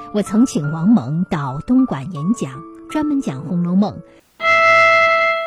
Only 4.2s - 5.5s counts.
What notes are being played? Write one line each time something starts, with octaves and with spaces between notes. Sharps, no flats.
E5 C7